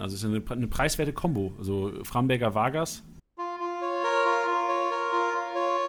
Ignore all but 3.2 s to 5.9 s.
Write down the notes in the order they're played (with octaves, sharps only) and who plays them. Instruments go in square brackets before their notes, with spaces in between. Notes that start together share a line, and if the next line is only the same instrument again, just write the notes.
[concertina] F4
F4
C#5
A#4
F4
F4
C#5
A#4
F4
F4
C#5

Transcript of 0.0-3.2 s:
Also es ist eine, eine preiswerte Kombo. Also Framberger Vargas,